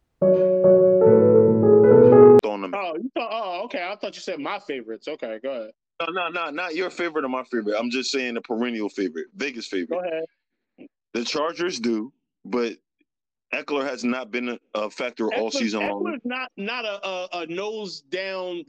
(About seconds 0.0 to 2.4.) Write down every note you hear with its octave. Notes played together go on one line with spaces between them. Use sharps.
F#3 C#5
F#3 C#5
A4
A2 B4
A4
A2
G#4
B4
B2 A4
G#4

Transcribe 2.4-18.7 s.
throwing them. Oh, you thought, oh, okay. I thought you said my favorites. Okay, go ahead. No, no, no, not your favorite or my favorite. I'm just saying the perennial favorite, Vegas favorite. Go ahead. The Chargers do, but Ekeler has not been a, factor all Ekeler- season long. Ekeler's not not a, a, a nose down,